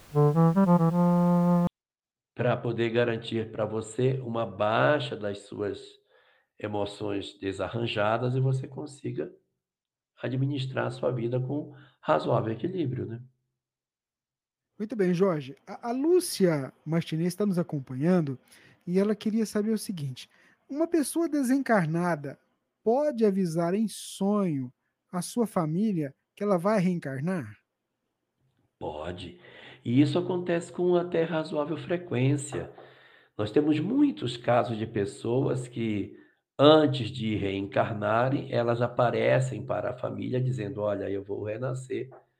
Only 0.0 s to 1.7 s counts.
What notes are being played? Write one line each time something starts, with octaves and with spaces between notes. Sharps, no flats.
D3
E3
G3
F3
E3
F3